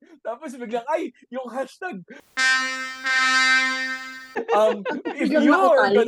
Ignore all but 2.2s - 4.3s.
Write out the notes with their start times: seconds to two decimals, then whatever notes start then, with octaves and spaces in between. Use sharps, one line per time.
2.37 C4
3.05 C4